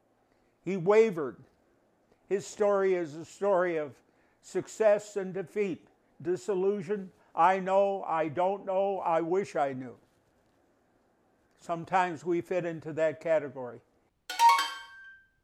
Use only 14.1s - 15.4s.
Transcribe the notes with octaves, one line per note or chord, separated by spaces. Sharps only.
F#5
A#5
C#6
G6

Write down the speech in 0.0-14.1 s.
He wavered. His story is a story of success and defeat, disillusion. I know, I don't know, I wish I knew. Sometimes we fit into that category.